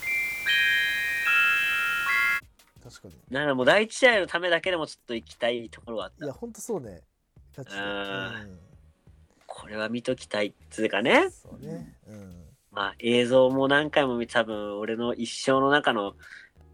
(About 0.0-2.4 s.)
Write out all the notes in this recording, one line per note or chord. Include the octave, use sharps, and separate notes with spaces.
C7 D7
G6 G#6 A#6 D#7 G7
E6 F6 G#6 E7
C#6 F6 G#6 B6 C7